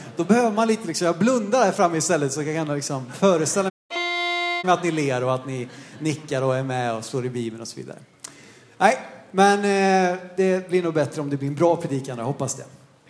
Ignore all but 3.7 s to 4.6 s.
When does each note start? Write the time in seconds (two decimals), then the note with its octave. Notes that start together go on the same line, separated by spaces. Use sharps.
3.91 F4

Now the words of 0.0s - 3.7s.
då behöver man lite, liksom, jag blundar här framme istället så jag kan liksom föreställa